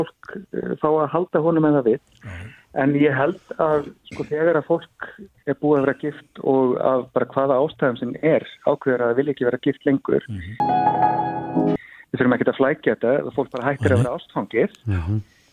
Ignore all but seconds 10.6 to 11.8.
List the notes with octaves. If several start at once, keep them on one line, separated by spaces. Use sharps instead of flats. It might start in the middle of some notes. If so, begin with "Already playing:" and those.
Already playing: C3 E3 G#3 G#5
F#5
G#5
F#5
G#5
E3 G#3 C4 D#4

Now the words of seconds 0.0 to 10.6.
fólk fá að halda honum en það við. En ég held að sko þegar að fólk er búið að vera gift og af bara hvaða ástæðum sem er ákveður að það vilja ekki vera gift lengur,